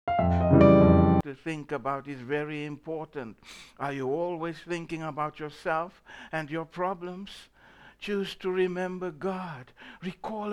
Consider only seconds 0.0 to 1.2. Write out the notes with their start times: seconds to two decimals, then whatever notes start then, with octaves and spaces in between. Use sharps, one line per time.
0.08 F5
0.19 F2 E5
0.41 D#5
0.50 C#3 E3 G3
0.61 D5
0.81 F2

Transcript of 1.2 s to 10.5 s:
to think about is very important. Are you always thinking about yourself and your problems? Choose to remember God. Recall